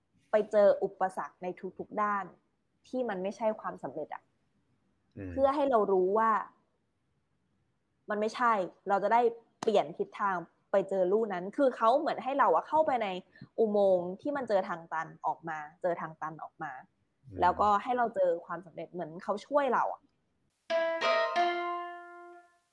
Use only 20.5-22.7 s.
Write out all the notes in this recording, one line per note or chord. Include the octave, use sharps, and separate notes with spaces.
E4
A#4 C5 D#5 E5
F4 C6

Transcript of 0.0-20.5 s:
ไปเจออุปสรรคในทุกๆด้านที่มันไม่ใช่ความสำเร็จอะเพื่อให้เรารู้ว่ามันไม่ใช่เราจะได้เปลี่ยนทิศทางไปเจอลู่นั้น คือเขาเหมือนให้เราอะเข้าไปในอุโมงค์ที่มันเจอทางตันออกมา เจอทางตันออกมาแล้วก็ให้เราเจอความสำเร็จเหมือนเขาช่วยเราอะ